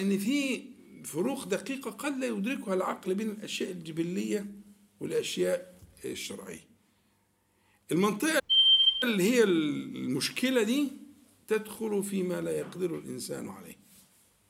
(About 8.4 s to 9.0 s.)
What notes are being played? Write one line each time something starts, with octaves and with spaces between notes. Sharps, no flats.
G7